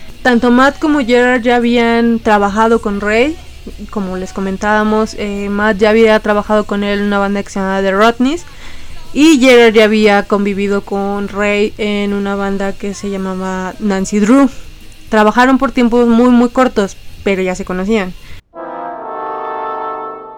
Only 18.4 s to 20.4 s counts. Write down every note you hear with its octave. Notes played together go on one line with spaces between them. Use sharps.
E3 F3 A#3 C4 D#4 E4
C3 D#3 A#3 F#4 A4